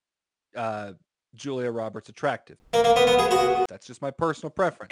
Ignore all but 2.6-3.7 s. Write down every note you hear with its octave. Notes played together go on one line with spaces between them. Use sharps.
A#3
A#3
B3
B3
G#4
F#4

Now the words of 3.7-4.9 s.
That's just my personal preference.